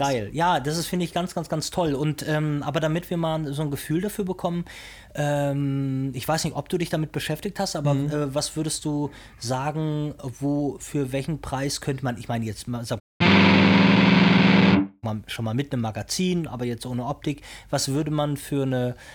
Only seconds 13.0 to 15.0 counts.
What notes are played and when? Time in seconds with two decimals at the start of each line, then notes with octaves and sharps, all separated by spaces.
13.21 G2 F3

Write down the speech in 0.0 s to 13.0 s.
Geil. Ja, das ist, finde ich, ganz, ganz, ganz toll. Und ähm, aber damit wir mal so ein Gefühl dafür bekommen, ähm, ich weiß nicht, ob du dich damit beschäftigt hast, aber mhm. äh, was würdest du sagen, wo, für welchen Preis könnte man, ich meine jetzt sag